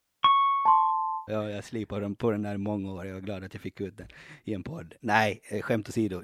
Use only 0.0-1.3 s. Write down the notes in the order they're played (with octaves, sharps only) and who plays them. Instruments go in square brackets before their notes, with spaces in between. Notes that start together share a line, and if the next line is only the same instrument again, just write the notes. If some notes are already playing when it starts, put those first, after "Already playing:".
[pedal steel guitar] C#6
[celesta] A5 C6